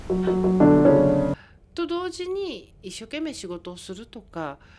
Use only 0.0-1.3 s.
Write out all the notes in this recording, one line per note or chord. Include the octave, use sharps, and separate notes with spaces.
F#3
F#3
F#3
B2 D3 D4
F#3
C#3 C#4
F#3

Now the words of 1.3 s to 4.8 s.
と同時に一生懸命仕事をするとか